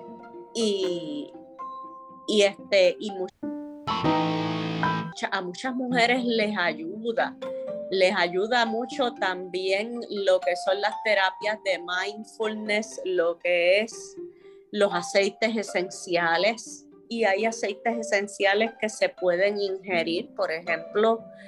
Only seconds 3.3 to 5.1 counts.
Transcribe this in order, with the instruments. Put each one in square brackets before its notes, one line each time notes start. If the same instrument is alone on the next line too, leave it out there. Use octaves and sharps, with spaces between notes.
[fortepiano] D4
[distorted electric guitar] F2 B5 [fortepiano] A5 C#6 [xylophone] E6
[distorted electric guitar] E3 A3 [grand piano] D#4 [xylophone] B4 G5 A#5
[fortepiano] B5 E6 [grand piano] G6